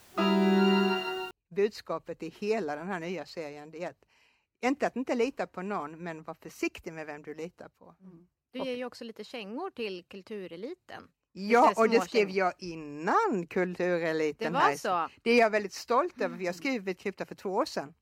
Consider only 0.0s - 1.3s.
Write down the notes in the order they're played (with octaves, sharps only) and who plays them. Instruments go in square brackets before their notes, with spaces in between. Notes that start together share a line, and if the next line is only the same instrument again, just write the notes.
[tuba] G3 [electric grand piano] E4 E5 D#6 [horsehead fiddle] F#4 [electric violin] A#5 F6